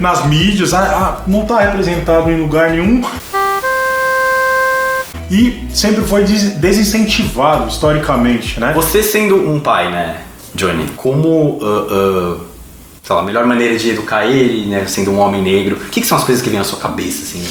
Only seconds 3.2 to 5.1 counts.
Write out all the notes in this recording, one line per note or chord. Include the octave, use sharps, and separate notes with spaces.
G4
C5